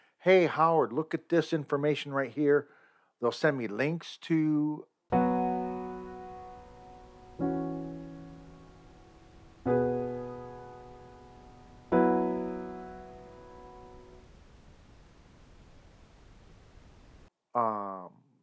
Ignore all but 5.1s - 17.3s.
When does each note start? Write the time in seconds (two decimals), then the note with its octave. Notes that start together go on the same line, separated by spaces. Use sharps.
5.12 F#3 B3 F#4
7.39 E3 C#4 F#4
9.66 B2 B3 G#4 B4
11.92 F#3 B3 E4 B4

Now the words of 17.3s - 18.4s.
um,